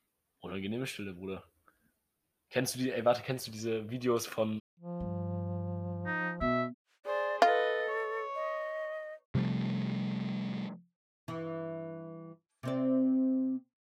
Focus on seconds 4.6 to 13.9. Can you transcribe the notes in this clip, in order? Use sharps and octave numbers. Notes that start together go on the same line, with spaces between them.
F3
G2
D#4
B2 B3 E5
G#4 C5 D5
F4 A4 B4 D#5
C#5
D#5
C3 F3 G3 A3
G2 E3
C3 C4 D5